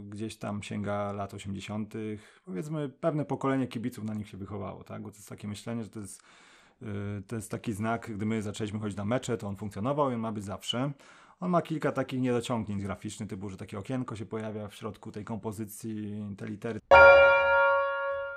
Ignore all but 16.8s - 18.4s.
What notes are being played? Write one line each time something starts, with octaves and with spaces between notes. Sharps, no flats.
C#5 A#5 F6 D7